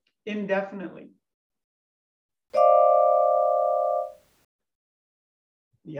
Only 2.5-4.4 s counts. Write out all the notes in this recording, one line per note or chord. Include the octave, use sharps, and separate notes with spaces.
C5 D5 D#5 F5 D6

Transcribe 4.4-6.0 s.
The